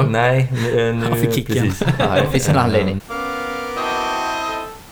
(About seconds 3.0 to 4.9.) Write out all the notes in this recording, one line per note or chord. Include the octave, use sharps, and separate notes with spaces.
B3 C#4 A#4 F5 D6
C4 E4 F#4 D#5 G5 A5
A4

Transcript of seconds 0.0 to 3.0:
nej. Nu, nu, Han fick kicken. Precis. Ja, det finns en anledning.